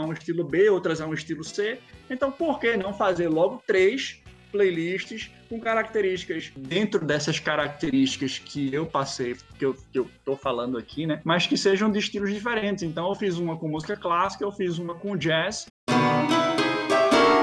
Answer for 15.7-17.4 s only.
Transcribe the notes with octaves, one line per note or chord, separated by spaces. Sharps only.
B2 D3 D#3 B3
D#4 E4 B4
D#4 G#4 C5
G4 C#5 E5 G5
C#4 D4 E4 F#4 A4 A#4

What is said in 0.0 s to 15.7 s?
um estilo B, outras a um estilo C. Então, por que não fazer logo três playlists com características dentro dessas características que eu passei, que eu, que eu tô falando aqui, né? Mas que sejam de estilos diferentes. Então, eu fiz uma com música clássica, eu fiz uma com jazz